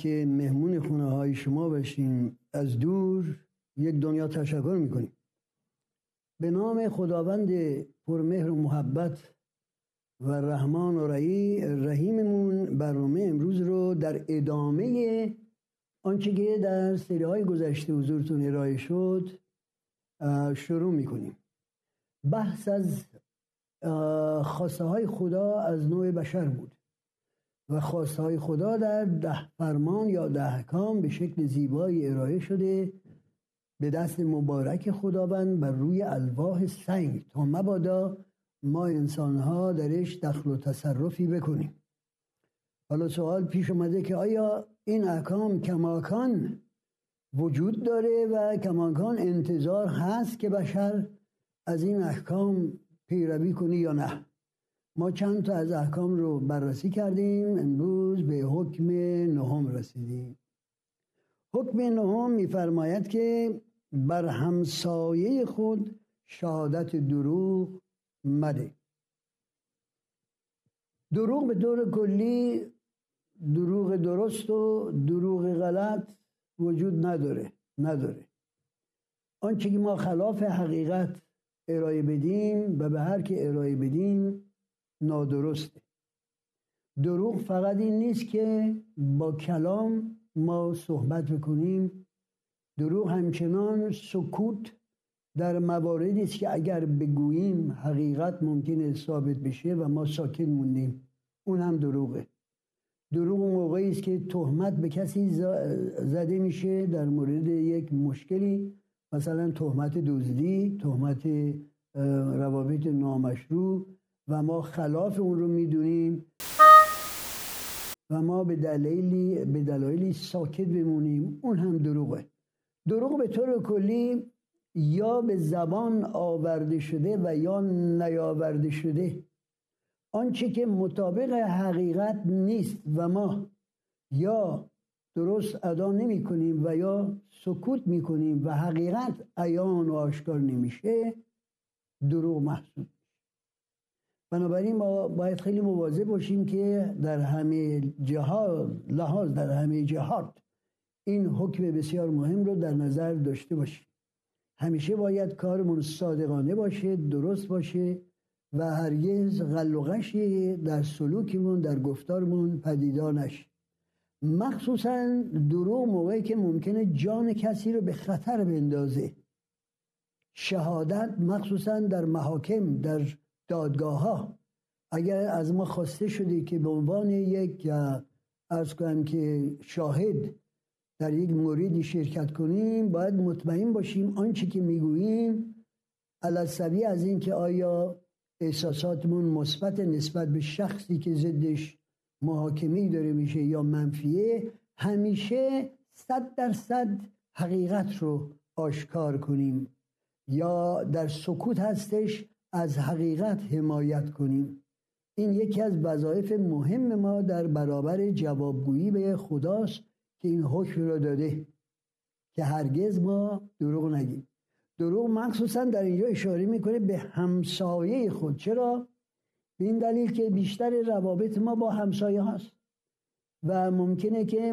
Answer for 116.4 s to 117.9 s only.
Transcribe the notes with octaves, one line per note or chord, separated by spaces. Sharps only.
D#5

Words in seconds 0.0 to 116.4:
که مهمون خونه های شما بشیم از دور یک دنیا تشکر می‌کنیم. به نام خداوند پرمهر و محبت و رحمان و رحیممون برنامه امروز رو در ادامه آنچه که در سری های گذشته حضورتون ارائه شد شروع می‌کنیم. بحث از خواسته های خدا از نوع بشر بود. و خواسته های خدا در ده فرمان یا ده کام به شکل زیبایی ارائه شده به دست مبارک خداوند بر روی الواح سنگ تا مبادا ما انسان ها درش دخل و تصرفی بکنیم. حالا سوال پیش اومده که آیا این احکام کماکان وجود داره و کماکان انتظار هست که بشر از این احکام پیروی کنی یا نه؟ ما چند تا از احکام رو بررسی کردیم امروز به حکم نهم رسیدیم. حکم نهم میفرماید که بر همسایه خود شهادت دروغ مده. دروغ به طور کلی دروغ درست و دروغ غلط وجود نداره نداره. آنچه که ما خلاف حقیقت ارائه بدیم و به هر که ارائه بدیم نادرسته دروغ فقط این نیست که با کلام ما صحبت بکنیم. دروغ همچنان سکوت در مواردی است که اگر بگوییم حقیقت ممکنه ثابت بشه و ما ساکت موندیم. اون هم دروغه. دروغ موقعی است که تهمت به کسی زده میشه در مورد یک مشکلی مثلا تهمت دزدی تهمت روابط نامشروع و ما خلاف اون رو می‌دونیم